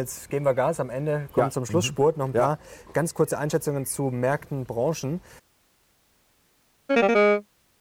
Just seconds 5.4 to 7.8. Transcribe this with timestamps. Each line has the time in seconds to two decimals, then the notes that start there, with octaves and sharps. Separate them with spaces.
6.90 C#4
6.96 A#3
7.02 G3
7.08 A#3
7.15 G#3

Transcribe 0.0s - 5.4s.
Jetzt geben wir Gas am Ende, kommen ja. zum Schlussspurt. Noch ein paar ja. ganz kurze Einschätzungen zu Märkten, Branchen.